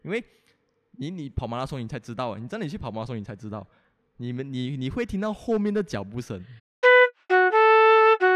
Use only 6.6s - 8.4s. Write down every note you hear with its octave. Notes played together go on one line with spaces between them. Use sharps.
B4
F#4
A4
F#4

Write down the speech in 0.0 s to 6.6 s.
因为你你跑马拉松你才知道，你真的去跑马拉松你才知道，你们你你会听到后面的脚步声，